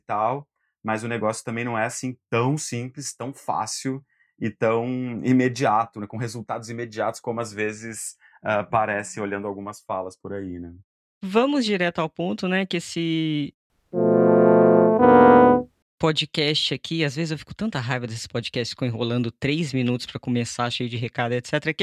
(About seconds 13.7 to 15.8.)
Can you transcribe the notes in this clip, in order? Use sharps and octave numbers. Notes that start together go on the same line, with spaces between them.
B2 F3 A3
D2 G#2 A#3 B3